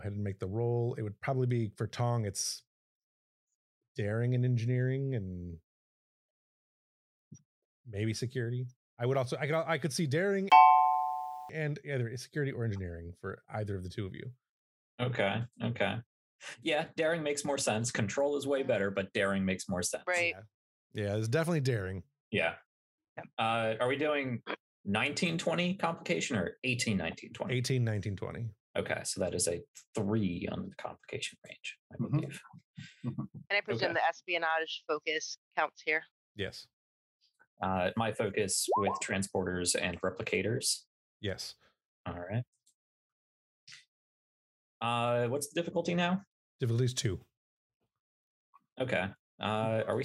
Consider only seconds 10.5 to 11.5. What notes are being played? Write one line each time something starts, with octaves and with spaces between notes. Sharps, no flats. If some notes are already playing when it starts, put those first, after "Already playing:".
F#5 A5 C6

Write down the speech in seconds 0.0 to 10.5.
ahead and make the roll. It would probably be for Tong. It's daring and engineering and maybe security. I would also I could I could see daring